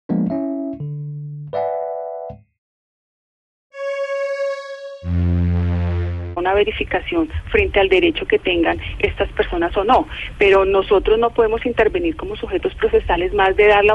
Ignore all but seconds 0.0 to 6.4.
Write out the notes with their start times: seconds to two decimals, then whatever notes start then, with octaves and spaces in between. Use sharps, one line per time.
0.09 F3 G#3 A#3 B3 D4
0.30 C#4 E4 E5
0.80 D3
1.53 B4 D5 E5 F#5 G#5
3.70 C#5
5.02 F2